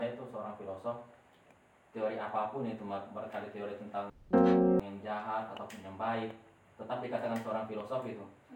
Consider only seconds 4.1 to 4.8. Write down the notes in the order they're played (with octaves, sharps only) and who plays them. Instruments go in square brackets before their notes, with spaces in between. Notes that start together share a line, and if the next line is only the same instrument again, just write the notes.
[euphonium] F#3 [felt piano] A#3 C4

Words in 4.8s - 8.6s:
yang jahat ataupun yang baik. Tetap dikatakan seorang filosof itu.